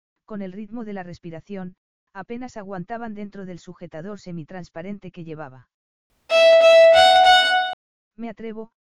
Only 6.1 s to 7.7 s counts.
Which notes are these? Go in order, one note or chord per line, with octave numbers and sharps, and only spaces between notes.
E5
E5
F#5
F#5